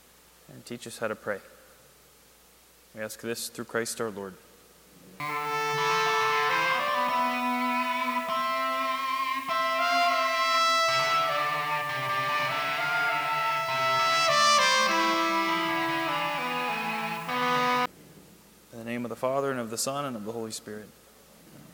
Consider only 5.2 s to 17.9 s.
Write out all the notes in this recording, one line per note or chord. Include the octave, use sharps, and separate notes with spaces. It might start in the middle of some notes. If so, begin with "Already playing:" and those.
Already playing: D3
A4
E3
F3
D3
E3
C3
D3
E3 C5
F3
B3
A3 D5
C4
B3
B3 E5
C4 E5
C4 E5
F5
E5
C3
D3
D5
C3
C3
D3
C3
D3 E5
F5
E5
C3
D3
A3 D5
G3 C5
A3
G3 E4
A3
G3
F3
D3
D3
E3 D4
B3
A3
D3 B3
E3
D3